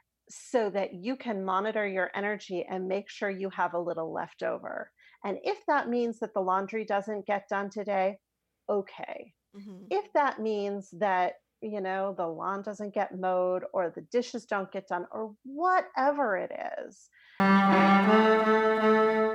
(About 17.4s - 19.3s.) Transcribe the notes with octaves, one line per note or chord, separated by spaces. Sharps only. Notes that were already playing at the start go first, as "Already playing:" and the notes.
Already playing: G3
G3
A3
A3
A3